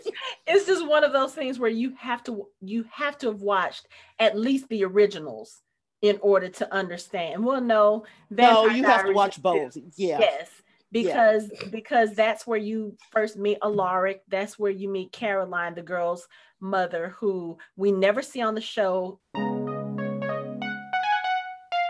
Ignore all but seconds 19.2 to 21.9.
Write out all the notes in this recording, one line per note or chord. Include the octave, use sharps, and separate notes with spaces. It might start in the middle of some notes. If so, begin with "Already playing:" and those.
C#3 G#3 B3 A#5
D#5
C#5
C#5
D#5
F#5
F#5
G#5
F#5
F#5
F5